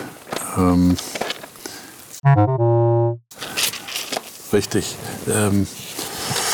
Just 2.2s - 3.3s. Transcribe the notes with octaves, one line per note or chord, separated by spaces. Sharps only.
C#3
G#2
C3
A#2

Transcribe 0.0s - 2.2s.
ähm,